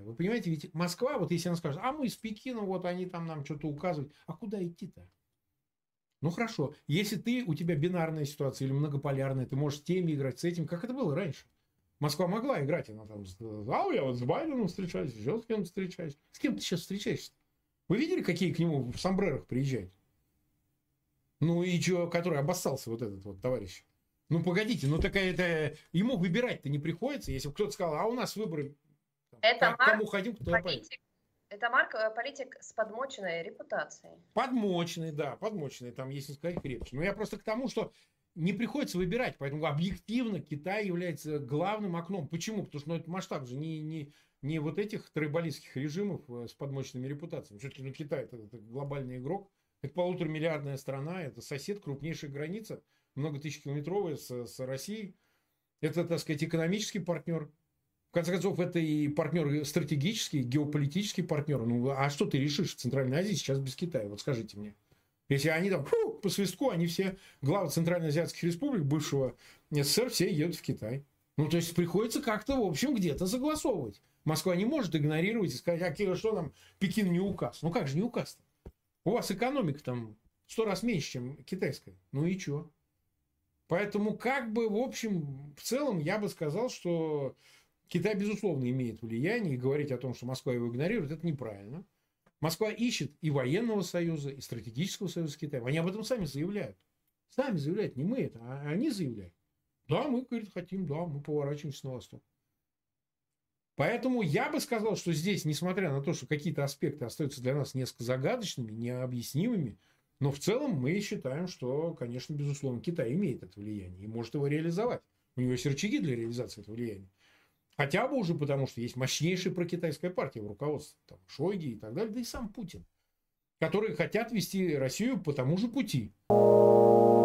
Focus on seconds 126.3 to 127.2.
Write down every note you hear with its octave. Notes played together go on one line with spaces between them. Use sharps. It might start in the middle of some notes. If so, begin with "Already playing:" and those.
Already playing: A#2 G#3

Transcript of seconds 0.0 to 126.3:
Вы понимаете, ведь Москва, вот если она скажет, а мы из Пекина, вот они там нам что-то указывают, а куда идти-то? Ну хорошо, если ты, у тебя бинарная ситуация или многополярная, ты можешь с теми играть, с этим, как это было раньше. Москва могла играть, она там, а я вот с Байденом встречаюсь, еще с кем-то встречаюсь. С кем ты сейчас встречаешься? Вы видели, какие к нему в сомбрерах приезжают? Ну и что, который обоссался вот этот вот товарищ. Ну погодите, ну такая это ему выбирать-то не приходится, если кто-то сказал, а у нас выборы, это как, Марк, кому хотим, кто политик, Это Марк э, политик с подмоченной репутацией. Подмоченный, да, подмоченный, там есть не сказать крепче. Но я просто к тому, что не приходится выбирать, поэтому объективно Китай является главным окном. Почему? Потому что ну, это масштаб же не, не, не вот этих тройболистских режимов э, с подмоченными репутациями. Все-таки ну, Китай это, это глобальный игрок, это полуторамиллиардная страна, это сосед, крупнейшая граница, много тысяч километровая с, с Россией. Это, так сказать, экономический партнер. В конце концов, это и партнер стратегический, геополитический партнер. Ну, а что ты решишь в Центральной Азии сейчас без Китая? Вот скажите мне. Если они там фу, по свистку, они все, главы Центральноазиатских республик бывшего СССР, все едут в Китай. Ну, то есть приходится как-то, в общем, где-то согласовывать. Москва не может игнорировать и сказать, а что нам Пекин не указ. Ну, как же не указ-то? У вас экономика там сто раз меньше, чем китайская. Ну и что? Поэтому, как бы, в общем, в целом, я бы сказал, что Китай, безусловно, имеет влияние, и говорить о том, что Москва его игнорирует, это неправильно. Москва ищет и военного союза, и стратегического союза с Китаем. Они об этом сами заявляют. Сами заявляют, не мы это, а они заявляют. Да, мы, говорит, хотим, да, мы поворачиваемся на восток. Поэтому я бы сказал, что здесь, несмотря на то, что какие-то аспекты остаются для нас несколько загадочными, необъяснимыми, но в целом мы считаем, что, конечно, безусловно, Китай имеет это влияние и может его реализовать. У него есть рычаги для реализации этого влияния. Хотя бы уже потому, что есть мощнейшая прокитайская партия в руководстве, там, Шойги и так далее, да и сам Путин, которые хотят вести Россию по тому же пути.